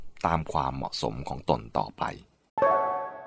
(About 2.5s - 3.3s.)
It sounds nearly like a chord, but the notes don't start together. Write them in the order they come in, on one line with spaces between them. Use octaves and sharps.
A5 C#5 E5 F#5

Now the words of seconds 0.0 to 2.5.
ตามความเหมาะสมของตนต่อไป